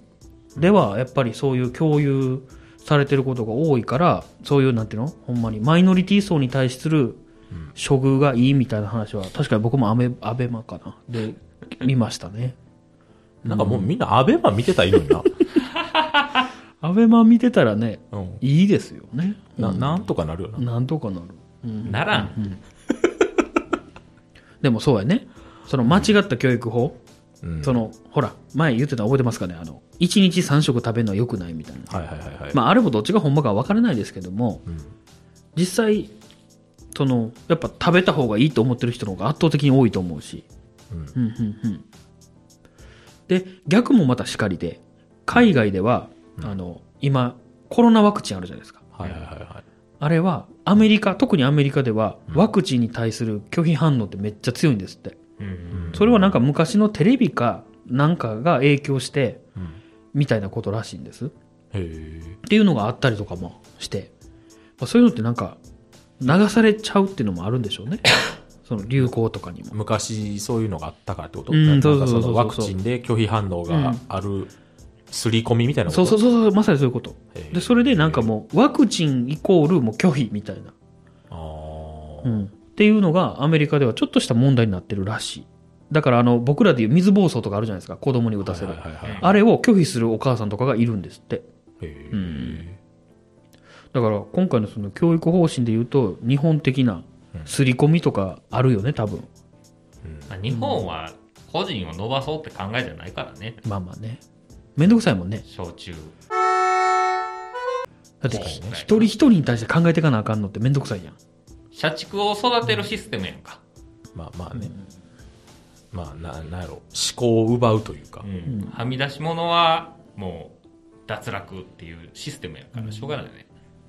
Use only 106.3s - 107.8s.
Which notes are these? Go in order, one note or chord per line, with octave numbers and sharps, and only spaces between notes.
F#4 A4
B4
C5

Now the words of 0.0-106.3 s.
では、やっぱりそういう共有されてることが多いから、そういう、なんていうの？ほんまに、マイノリティ層に対する処遇がいいみたいな話は、確かに僕もアベ、アベマかな。で、見ましたね。なんかもうみんなアベマ見てたらいいのにな。アベマ見てたらね、うん。いいですよね。な、なんとかなるよな。なんとかなる。うんならん。でもそうやね。その間違った教育法、うん。その、ほら、前言ってたの覚えてますかね？あの、1日3食食べるのは良くないみたいな。はいはいはいはい。まあ、あれもどっちが本場か分からないですけども、うん実際、その、やっぱ食べた方がいいと思ってる人の方が圧倒的に多いと思うし。うんうん、うん、うん。で、逆もまたしかりで、海外では、あの、今、コロナワクチンあるじゃないですか。はいはいはいはい。あれは、アメリカ、特にアメリカでは、ワクチンに対する拒否反応ってめっちゃ強いんですって。うん。それはなんか昔のテレビかなんかが影響して、うんみたいなことらしいんです。っていうのがあったりとかもして、まあそういうのってなんか、流されちゃうっていうのもあるんでしょうね。その流行とかにも。昔そういうのがあったからってこと？うんなんかそうそうワクチンで拒否反応がある、すり込みみたいなこと？そうそうそうそう、まさにそういうこと。で、それでなんかもう、ワクチンイコールもう拒否みたいな。ああ。うん。っていうのがアメリカではちょっとした問題になってるらしい。だからあの、僕らでいう水暴走とかあるじゃないですか。子供に打たせる。あれを拒否するお母さんとかがいるんですって。だから今回のその教育方針で言うと、日本的な刷り込みとかあるよね、多分。まあ、日本は個人を伸ばそうって考えじゃないからね。まあまあね。めんどくさいもんね。焼酎。